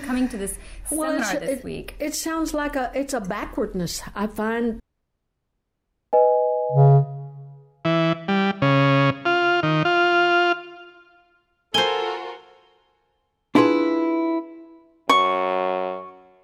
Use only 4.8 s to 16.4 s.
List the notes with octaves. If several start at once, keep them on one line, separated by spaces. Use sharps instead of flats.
B4 D#5 G#5
C#3
E3
G3
C#3
F4
D#3
F4
F4 F#4 A4 A#4 C5 G#5 G7
D4 E4 F4 G#4 B4
F#2 C#6